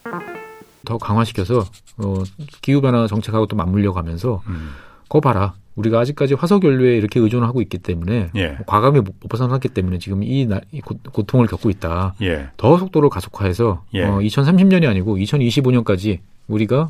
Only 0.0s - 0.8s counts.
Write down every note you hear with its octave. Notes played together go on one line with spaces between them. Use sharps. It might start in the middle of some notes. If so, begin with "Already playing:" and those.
A#3
F3
G#4
F4
A4